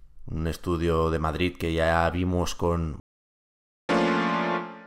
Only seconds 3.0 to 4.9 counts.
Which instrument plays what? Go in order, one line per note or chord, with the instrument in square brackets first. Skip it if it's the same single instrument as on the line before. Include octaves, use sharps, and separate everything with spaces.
[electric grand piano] F3 A3 A#3 C#4 D4 F4